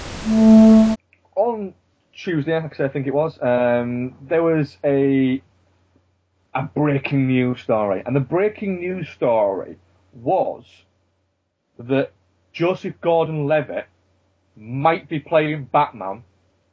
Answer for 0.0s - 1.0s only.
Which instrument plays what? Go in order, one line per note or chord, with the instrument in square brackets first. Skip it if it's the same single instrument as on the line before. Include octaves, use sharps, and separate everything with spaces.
[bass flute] A3